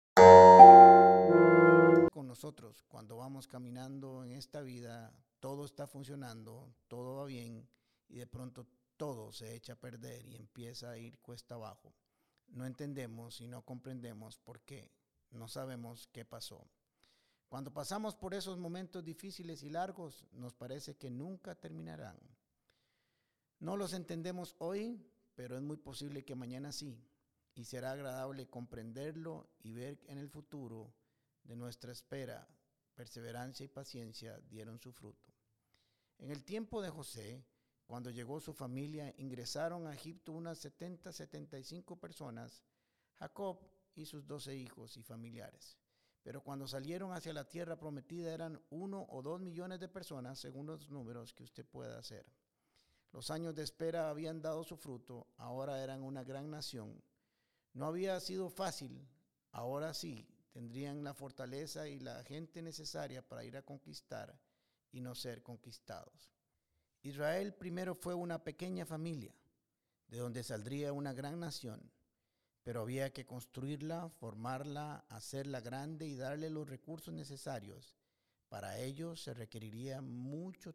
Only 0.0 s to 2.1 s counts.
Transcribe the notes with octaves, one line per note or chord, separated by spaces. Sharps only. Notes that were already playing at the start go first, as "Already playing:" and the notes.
F#2 A#5
F4 G5
E3 F4